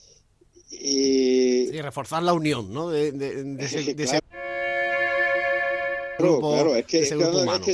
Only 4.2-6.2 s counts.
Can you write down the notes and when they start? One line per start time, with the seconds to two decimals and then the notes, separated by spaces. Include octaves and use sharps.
4.35 F4 C#5